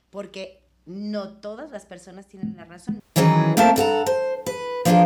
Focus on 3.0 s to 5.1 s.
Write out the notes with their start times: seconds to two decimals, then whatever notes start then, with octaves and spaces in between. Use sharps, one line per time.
3.16 D#3 E3 F#3 C#4 G#4 B4
3.57 A3 A#3 C4 A#4 E5 A5
3.76 G2 A4 F#5 A#5
4.06 C5
4.46 B4
4.85 F3 D4 F4 F#4 G#4 A#4